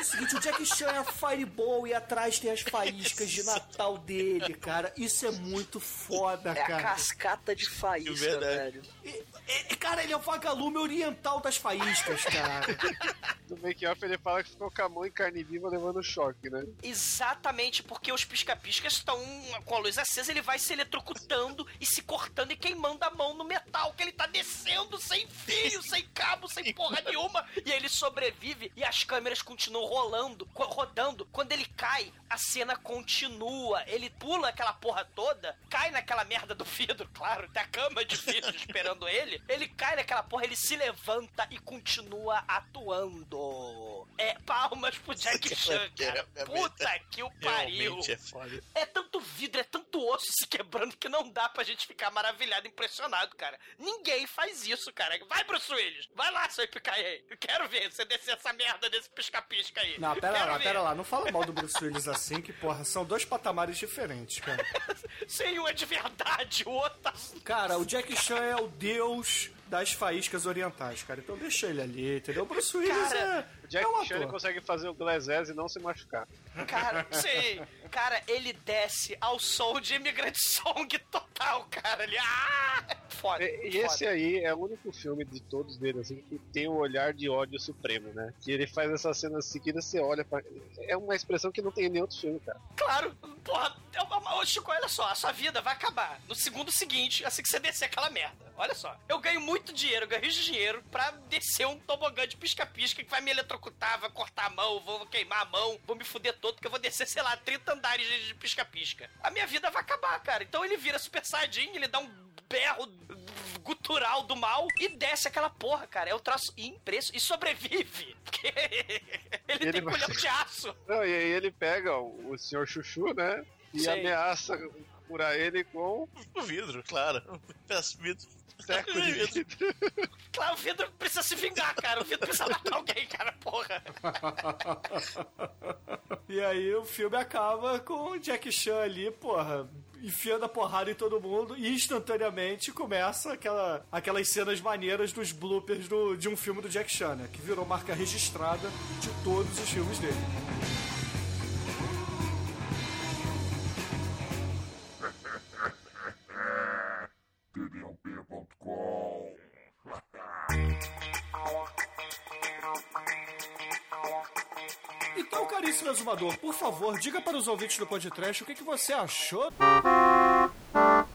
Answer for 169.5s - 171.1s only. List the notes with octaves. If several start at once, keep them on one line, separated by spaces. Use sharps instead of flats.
C#3 G4 G5 A#5
C4 F4 F#4
G3 A3 D4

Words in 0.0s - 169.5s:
seguinte, o Jack Chan é a Fireball e atrás tem as faíscas de Natal dele, cara. Isso é muito foda, É a cara. cascata de faísca, Verdade. velho. E- e- Cara, ele é o vagalume oriental das faíscas, cara. No make-off ele fala que ficou com a mão em carne viva levando choque, né? Exatamente, porque os pisca-piscas estão com a luz acesa, ele vai se eletrocutando e se cortando e queimando a mão no metal, que ele tá descendo sem fio, sem cabo, sem porra nenhuma. E ele sobrevive e as câmeras continuam rolando, rodando. Quando ele cai, a cena continua. Ele pula aquela porra toda, cai naquela merda do vidro, claro, da cama de vidro esperando ele. Ele cai naquela porra, ele se levanta e continua atuando. É palmas pro Jack Chan, cara. Puta que o pariu. É. É tanto vidro, é tanto osso se quebrando que não dá pra gente ficar maravilhado, impressionado, cara. Ninguém faz isso, cara. Vai, Bruce Willis. Vai lá, seu Ipicaê. Eu quero ver você descer essa merda desse pisca-pisca aí. Não, pera Quero lá, ver. pera lá. Não fala mal do Bruce Willis assim, que, porra, são dois patamares diferentes, cara. Sim, um é de verdade, o outro tá... Cara, o Jack Chan é o deus das faíscas orientais, cara. Então deixa ele ali, entendeu? O Bruce Willis Cara, O é, Jack é um Chan consegue fazer o Glass Ass e não se machucar. Cara, sim. Cara, ele desce ao som de Immigrant Song total, cara. Ele... Ah! Foda, E, esse foda. aí é o único filme de todos dele, assim, que tem o olhar de ódio supremo, né? Que ele faz essas cenas seguidas, você olha pra... É uma expressão que não tem em nenhum outro filme, cara. Claro, porra, é uma- Chico, olha só, a sua vida vai acabar no segundo seguinte, assim que você descer aquela merda. Olha só, eu ganho muito dinheiro, eu ganho de dinheiro pra descer um tobogã de pisca-pisca que vai me eletrocutar, vai cortar a mão, vou queimar a mão, vou me fuder todo, porque eu vou descer, sei lá, 30 andares de de pisca-pisca. A minha vida vai acabar, cara. Então ele vira Super Saiyajin, ele dá um berro gutural do mal e desce aquela porra, cara. É o traço impresso e sobrevive. Porque ele, Ele tem vai- colhão de aço. Não, e aí ele pega o, o senhor Chuchu, né? E Sim. ameaça curar ele com O vidro, claro. Um pedaço de vidro. Teco de vidro. Claro, o vidro precisa se vingar, cara. O vidro precisa matar alguém, cara, porra. E aí o filme acaba com o Jack Chan ali, porra, enfiando a porrada em todo mundo e instantaneamente começa aquela, aquelas cenas maneiras dos bloopers do, de um filme do Jack Chan, né? Que virou marca registrada de todos os filmes dele. Exumador, por favor, diga para os ouvintes do podcast o que, que você achou